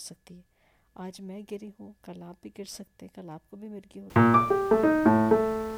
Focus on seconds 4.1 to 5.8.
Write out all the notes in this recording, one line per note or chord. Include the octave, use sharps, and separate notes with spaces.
A#2
D6
G4
A3
D#4
A2
A3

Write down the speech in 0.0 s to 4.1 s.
सकती है। आज मैं गिरी हूँ, कल आप भी गिर सकते हैं, कल आपको भी मिर्गी हो